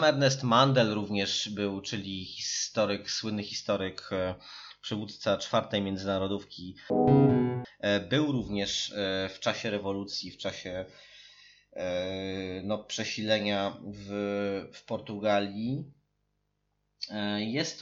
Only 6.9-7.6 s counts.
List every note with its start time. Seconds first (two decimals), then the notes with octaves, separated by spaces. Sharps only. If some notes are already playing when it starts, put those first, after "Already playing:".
Already playing: G2 D#3 G#3 B3
7.07 C#3
7.29 B2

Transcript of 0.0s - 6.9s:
Ernest Mandel również był, czyli historyk, słynny historyk przywódca czwartej międzynarodówki,